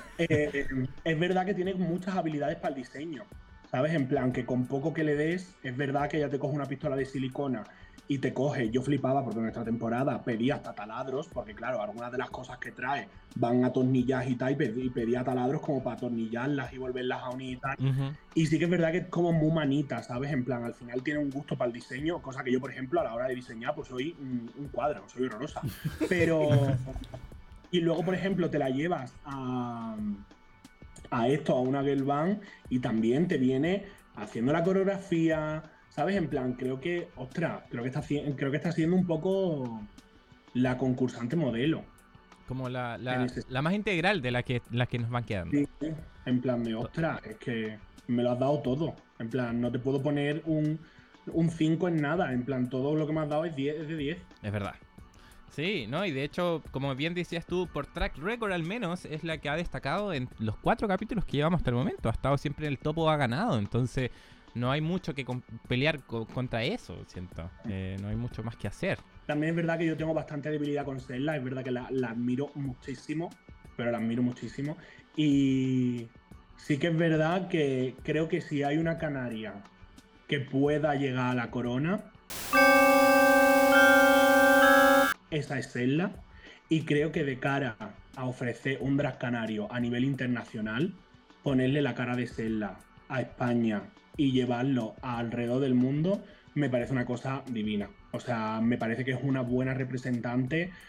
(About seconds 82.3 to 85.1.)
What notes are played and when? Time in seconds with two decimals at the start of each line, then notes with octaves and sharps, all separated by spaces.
82.53 C4 C#4 D6 G6 C#7
83.72 F6 G6
84.62 E6 G#6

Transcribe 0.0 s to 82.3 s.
eh, es verdad que tiene muchas habilidades para el diseño. ¿Sabes? En plan, que con poco que le des, es verdad que ya te coge una pistola de silicona y te coge. Yo flipaba porque en nuestra temporada pedía hasta taladros, porque claro, algunas de las cosas que trae van a tornillas y tal, y pedía taladros como para atornillarlas y volverlas a unir y tal. Y sí que es verdad que es como muy manita, ¿sabes? En plan, al final tiene un gusto para el diseño, cosa que yo, por ejemplo, a la hora de diseñar, pues soy un cuadro, soy horrorosa. Pero. y luego, por ejemplo, te la llevas a a esto, a una girl band, y también te viene haciendo la coreografía, ¿sabes? En plan, creo que, ostras, creo que está, creo que está siendo un poco la concursante modelo. Como la, la, más integral de la que, las que nos van quedando. Sí, en plan de, ostras, es que me lo has dado todo. En plan, no te puedo poner un, 5 en nada. En plan, todo lo que me has dado es, 10, es de 10. Es verdad. Sí, ¿no? Y de hecho, como bien decías tú, por track record al menos, es la que ha destacado en los cuatro capítulos que llevamos hasta el momento. Ha estado siempre en el topo, ha ganado. Entonces, no hay mucho que pelear contra eso, siento. Eh, no hay mucho más que hacer. También es verdad que yo tengo bastante debilidad con Zelda. Es verdad que la, la admiro muchísimo, pero la admiro muchísimo. Y sí que es verdad que creo que si hay una canaria que pueda llegar a la corona,